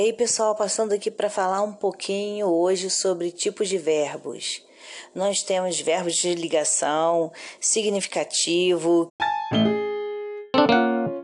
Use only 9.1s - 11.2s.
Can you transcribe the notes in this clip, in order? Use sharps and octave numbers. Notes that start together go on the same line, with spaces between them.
G#5 A5 A6
A1 A3 G7
G#4
C4 D4 A4
A#3 C#4 F4 F#5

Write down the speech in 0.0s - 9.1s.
aí, pessoal, passando aqui para falar um pouquinho hoje sobre tipos de verbos. Nós temos verbos de ligação, significativo,